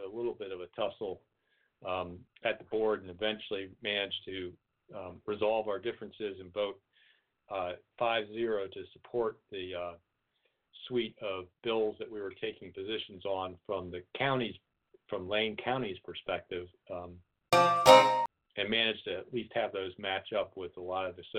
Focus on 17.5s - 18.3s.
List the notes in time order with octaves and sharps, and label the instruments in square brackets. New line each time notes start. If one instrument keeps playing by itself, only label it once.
[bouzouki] F3 [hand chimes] D6
[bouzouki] G#3 C4 D#4 [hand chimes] A#5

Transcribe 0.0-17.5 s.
a little bit of a tussle um, at the board and eventually managed to um, resolve our differences and vote uh, 5-0 to support the uh, suite of bills that we were taking positions on from the counties, from Lane County's perspective, um,